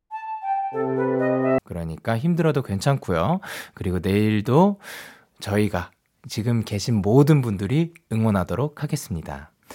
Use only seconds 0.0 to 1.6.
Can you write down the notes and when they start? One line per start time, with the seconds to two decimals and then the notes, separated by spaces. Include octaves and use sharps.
0.11 A5
0.42 G5
0.73 C3 A4
0.96 B4
1.19 D#5
1.42 E5